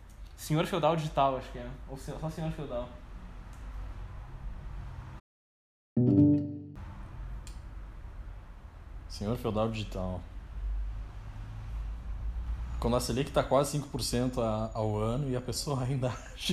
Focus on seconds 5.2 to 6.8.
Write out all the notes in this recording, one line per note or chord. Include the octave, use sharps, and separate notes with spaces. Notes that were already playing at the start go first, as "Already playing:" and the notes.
B2
G2
D3